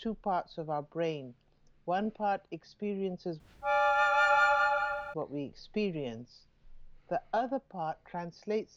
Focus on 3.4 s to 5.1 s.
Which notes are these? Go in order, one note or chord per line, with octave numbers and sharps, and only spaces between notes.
D5 G#5 D6 F6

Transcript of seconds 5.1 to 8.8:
what we experience, the other part translates